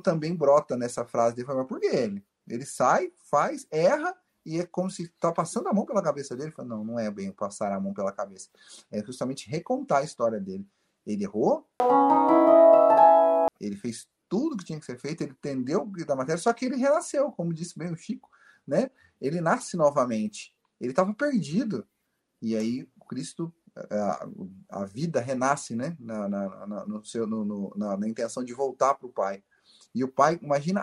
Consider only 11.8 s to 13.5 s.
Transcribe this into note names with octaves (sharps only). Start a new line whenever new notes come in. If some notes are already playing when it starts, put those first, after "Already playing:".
Already playing: B3
C#4
D#4
E4
D#5
E5
A5
G#5